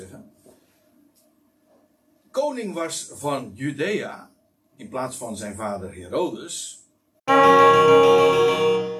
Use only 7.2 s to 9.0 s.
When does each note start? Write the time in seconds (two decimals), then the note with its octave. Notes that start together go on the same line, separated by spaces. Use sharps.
7.28 D#3 C#4
7.44 F#3
7.59 D#3
7.74 D#3
7.88 D#3 C#4
8.03 F#3
8.18 D#3
8.33 F#3
8.48 D#3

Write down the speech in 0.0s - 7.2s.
zeggen, koning was van Judea, in plaats van zijn vader Herodes,